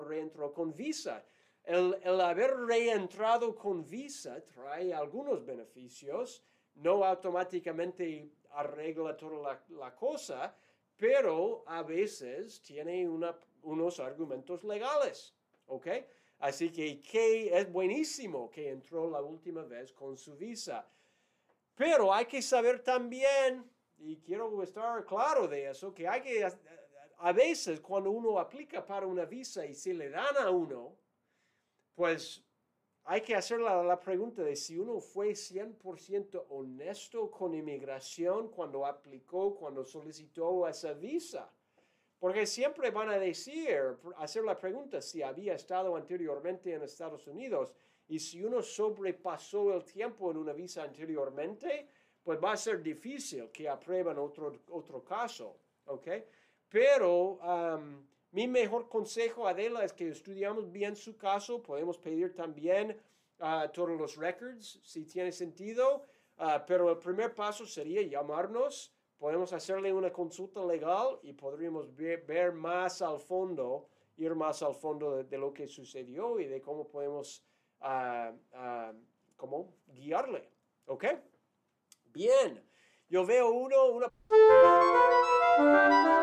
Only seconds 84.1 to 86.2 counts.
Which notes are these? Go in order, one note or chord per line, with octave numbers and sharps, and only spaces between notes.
A4
C5
F4
C#6
B4
B5
E6
F5
D4
G4
B5
E4